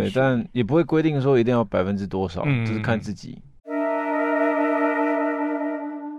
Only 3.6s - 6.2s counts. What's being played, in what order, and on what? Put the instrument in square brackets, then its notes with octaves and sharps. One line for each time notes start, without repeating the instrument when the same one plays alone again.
[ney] D4 [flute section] A#4 D#5 E5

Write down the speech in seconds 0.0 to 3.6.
对，但也不会规定说一定要百分之多少，嗯，就是看自己。